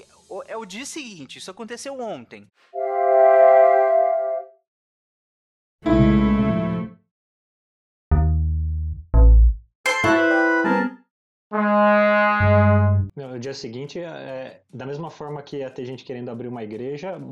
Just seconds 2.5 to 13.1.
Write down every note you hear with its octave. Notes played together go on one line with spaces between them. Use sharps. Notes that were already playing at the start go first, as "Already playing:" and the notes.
G4 C5 E5 F5
B1 A#2 C#3 G#3 A3 E4
D2 A2 C3 F3
D#2
A1
A4 C5 C6
E4 F#4 A4 E5 F#6
B4 B5
D5 G5
G3 B3 C4 G#4 A#4 A5
G#3
G2